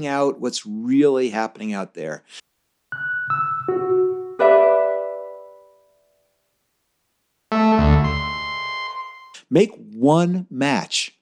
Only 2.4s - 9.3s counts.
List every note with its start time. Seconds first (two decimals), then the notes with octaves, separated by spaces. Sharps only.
2.92 F#6
3.30 E6
3.68 F#4
4.39 G4 B4 D5 E5
7.52 A3
7.78 D2
8.04 C6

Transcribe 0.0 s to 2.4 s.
out what's really happening out there.